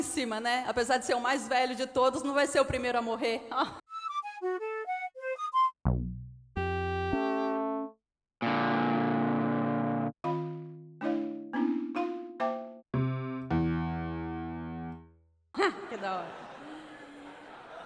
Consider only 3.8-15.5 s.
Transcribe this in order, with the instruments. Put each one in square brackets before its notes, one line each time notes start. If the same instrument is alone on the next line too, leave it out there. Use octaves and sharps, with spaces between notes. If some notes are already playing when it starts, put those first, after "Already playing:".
[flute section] E6
D6
G#5
F#4
A4
F#5
C5
D#6
C6
[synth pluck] B1
[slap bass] F2 [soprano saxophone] G4
[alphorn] A3 [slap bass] C#4
[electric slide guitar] A#2 D3
[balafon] D#3 C4 F4 D#5 F5 B5
A3 D4 E4 C#5 D#5 F5
A#3 B3 C#4 D4 E4
D#4 F4 F5 C6
A#3 C5 E5 G5 A5 D6
[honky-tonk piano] C3
E2